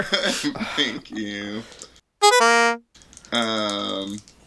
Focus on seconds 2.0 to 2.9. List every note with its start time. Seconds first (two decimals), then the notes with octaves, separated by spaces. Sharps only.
2.23 G#4
2.32 B4
2.40 A#3